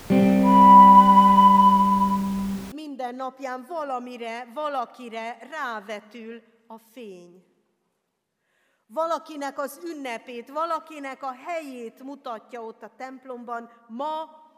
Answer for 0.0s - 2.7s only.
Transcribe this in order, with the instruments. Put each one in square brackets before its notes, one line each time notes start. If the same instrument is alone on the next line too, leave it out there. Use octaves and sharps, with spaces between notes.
[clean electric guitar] G3 C4
[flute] B5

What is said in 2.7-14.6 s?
minden napján valamire, valakire rávetül a fény. Valakinek az ünnepét, valakinek a helyét mutatja ott a templomban, ma